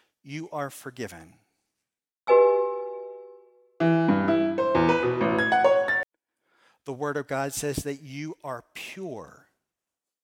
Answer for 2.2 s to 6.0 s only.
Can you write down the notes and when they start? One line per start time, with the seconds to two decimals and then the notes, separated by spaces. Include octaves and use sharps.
2.27 F#4 G4 B4 D#5 G#5 E6
3.80 E3
4.08 G2
4.28 E4
4.58 C5
4.75 E2
4.89 B4
5.03 B2
5.21 A1
5.39 G#6
5.52 F#5
5.64 C#5
5.88 A6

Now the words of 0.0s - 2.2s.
you are forgiven.